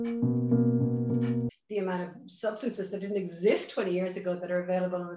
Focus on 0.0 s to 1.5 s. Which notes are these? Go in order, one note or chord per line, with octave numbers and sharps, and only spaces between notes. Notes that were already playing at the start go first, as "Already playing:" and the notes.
Already playing: A#3
B2
B2 A#3
B2
B2 A#3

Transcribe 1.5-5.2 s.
the amount of substances that didn't exist 20 years ago that are available on the